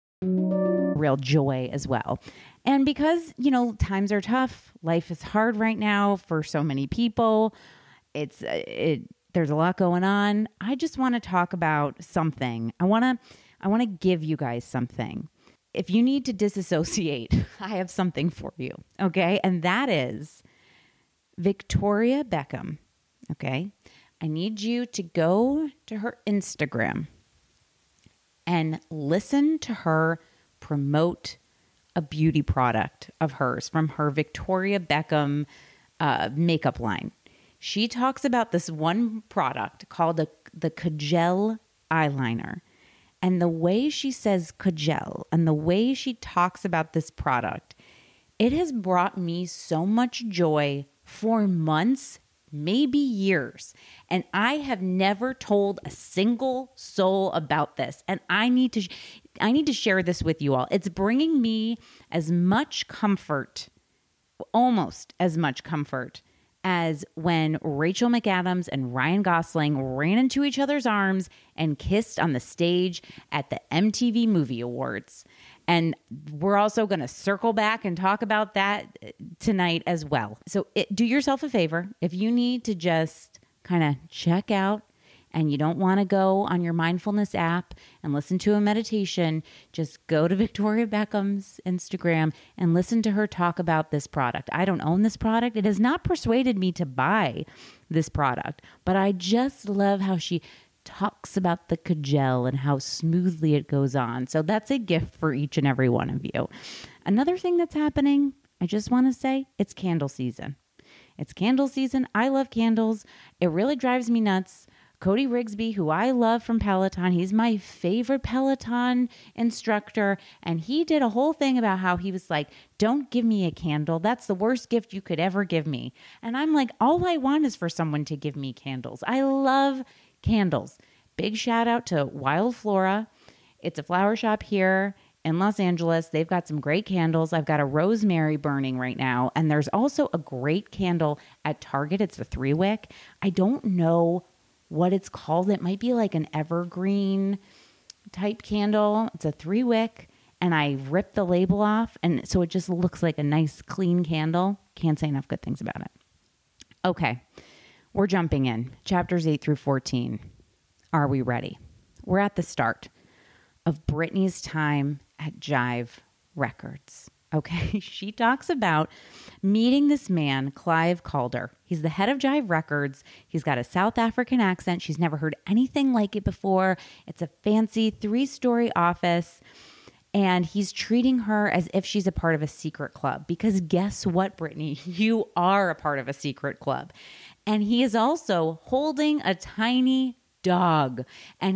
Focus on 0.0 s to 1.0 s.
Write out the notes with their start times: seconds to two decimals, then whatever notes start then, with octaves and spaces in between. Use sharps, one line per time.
0.22 F#3
0.38 D#4
0.51 D5
0.65 F4
0.78 C#4